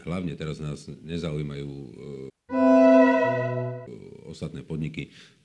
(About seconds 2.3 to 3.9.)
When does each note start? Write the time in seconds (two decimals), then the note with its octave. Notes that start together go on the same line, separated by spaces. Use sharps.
2.52 C4 B4 E5
3.24 B2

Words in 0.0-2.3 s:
Hlavne teraz nás nezaujímajú e,